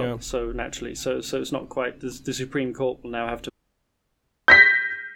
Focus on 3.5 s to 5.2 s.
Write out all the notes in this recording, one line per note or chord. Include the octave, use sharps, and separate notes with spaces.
G6 A#6 B6